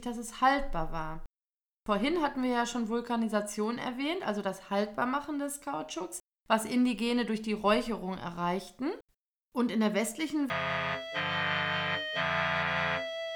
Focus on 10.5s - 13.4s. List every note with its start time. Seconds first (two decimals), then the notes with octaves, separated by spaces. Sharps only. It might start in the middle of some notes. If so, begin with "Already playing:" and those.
Already playing: F2 C#3 F3 E5
11.14 G2 D3 F3 D#5
12.14 F2 D3 F3 E5
12.66 E5